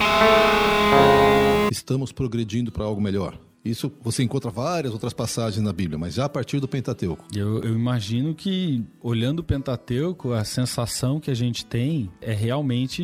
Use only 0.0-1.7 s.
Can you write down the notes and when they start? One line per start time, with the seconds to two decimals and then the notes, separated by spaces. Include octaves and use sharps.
0.01 G#3 E5
0.21 A3
0.92 F2 C#3